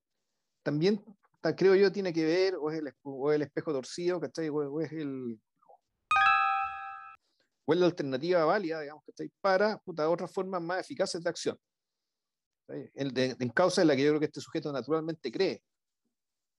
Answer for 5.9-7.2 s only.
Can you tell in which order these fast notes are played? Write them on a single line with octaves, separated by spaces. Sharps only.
D#6 G5 G#6 E6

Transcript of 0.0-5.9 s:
también creo yo tiene que ver o es el, o el espejo torcido ¿cachai? O, es el